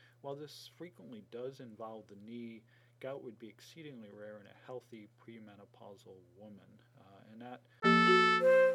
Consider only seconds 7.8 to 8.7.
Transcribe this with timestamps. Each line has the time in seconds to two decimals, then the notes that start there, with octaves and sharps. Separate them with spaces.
7.84 F3 A#3 G4 A4
8.07 F#4
8.41 C5